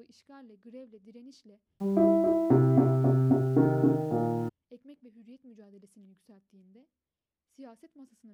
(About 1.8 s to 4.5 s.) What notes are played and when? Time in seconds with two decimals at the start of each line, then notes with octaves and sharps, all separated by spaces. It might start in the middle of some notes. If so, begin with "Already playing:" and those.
Already playing: G3
1.97 E4
2.24 E4
2.50 C3
2.77 C3
3.04 C3
3.31 C3
3.56 D#3
3.83 D#3
4.11 A#2